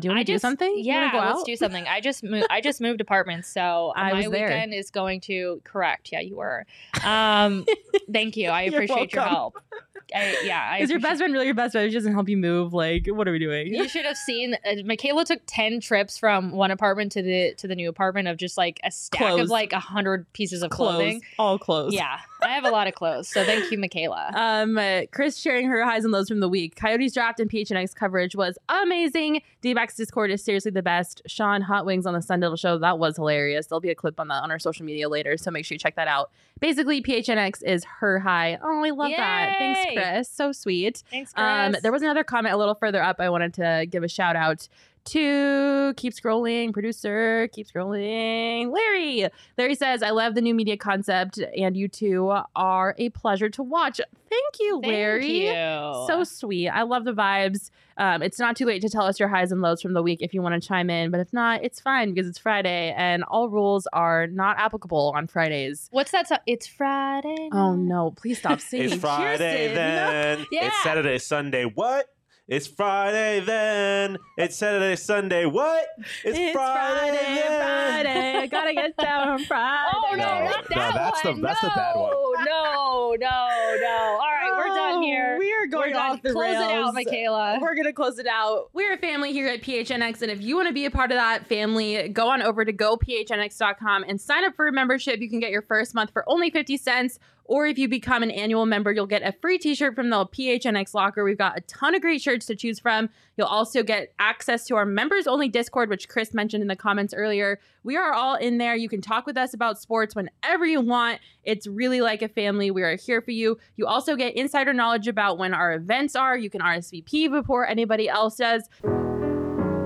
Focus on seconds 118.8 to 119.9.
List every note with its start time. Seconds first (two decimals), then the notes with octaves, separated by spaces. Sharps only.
118.84 E2 B2 G#3
119.22 D4
119.58 F#2 D#3 G#3 C#4